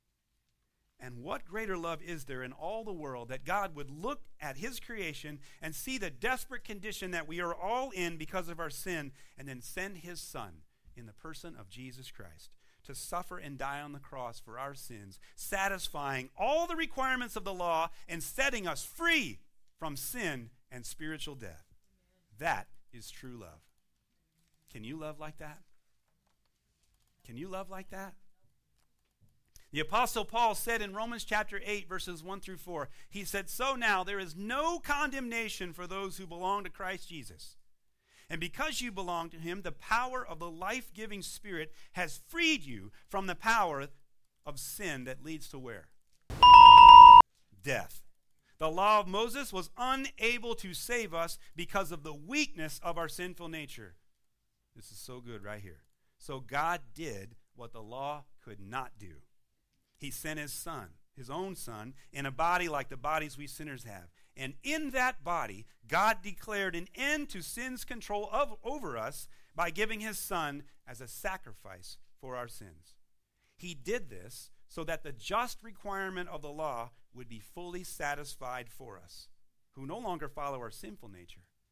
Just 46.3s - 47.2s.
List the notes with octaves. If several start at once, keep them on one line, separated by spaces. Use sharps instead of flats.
B5
A#5
B5
A#5
B5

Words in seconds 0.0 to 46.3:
And what greater love is there in all the world that God would look at his creation and see the desperate condition that we are all in because of our sin and then send his son in the person of Jesus Christ to suffer and die on the cross for our sins, satisfying all the requirements of the law and setting us free from sin and spiritual death. That is true love. Can you love like that? Can you love like that? The Apostle Paul said in Romans chapter 8, verses 1 through 4, he said, So now there is no condemnation for those who belong to Christ Jesus. And because you belong to him, the power of the life giving Spirit has freed you from the power of sin that leads to where?